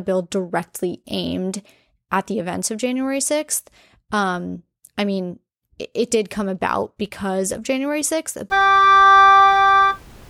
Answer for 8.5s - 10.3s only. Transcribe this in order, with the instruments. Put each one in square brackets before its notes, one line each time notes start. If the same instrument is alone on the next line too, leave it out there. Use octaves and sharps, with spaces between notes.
[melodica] G4 G5 D6